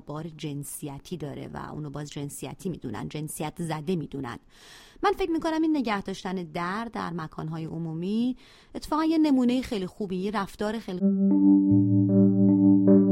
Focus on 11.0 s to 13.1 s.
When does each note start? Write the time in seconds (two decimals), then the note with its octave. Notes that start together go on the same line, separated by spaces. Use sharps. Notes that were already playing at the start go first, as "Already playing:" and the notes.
Already playing: G3
11.31 D4
11.71 A2
12.09 G3
12.48 D4
12.87 G3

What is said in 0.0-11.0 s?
بار جنسیتی داره و اونو باز جنسیتی می‌دونن جنسیت زده می‌دونن. من فکر می‌کنم این نگه داشتن در در مکانهای عمومی اتفاقا یه نمونه خیلی خوبی یه رفتار خیلی